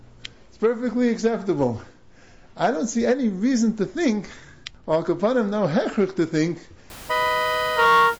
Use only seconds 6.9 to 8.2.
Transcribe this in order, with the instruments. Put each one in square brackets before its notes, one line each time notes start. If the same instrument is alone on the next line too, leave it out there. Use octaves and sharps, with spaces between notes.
[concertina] B4 D#5 B5
[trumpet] A#4 [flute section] C#6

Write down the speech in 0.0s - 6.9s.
It's perfectly acceptable. I don't see any reason to think, or Kapanim no hechrich to think,